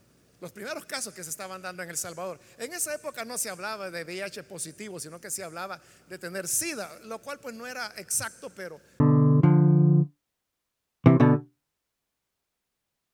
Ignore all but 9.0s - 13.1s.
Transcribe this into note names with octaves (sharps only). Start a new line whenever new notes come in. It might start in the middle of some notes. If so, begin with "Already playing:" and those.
Already playing: B2 D3
D3 F3
C3 E3
B2 D3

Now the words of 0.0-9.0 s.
los primeros casos que se estaban dando en El Salvador. En esa época no se hablaba de VIH positivo, sino que se hablaba de tener SIDA, lo cual pues no era exacto, pero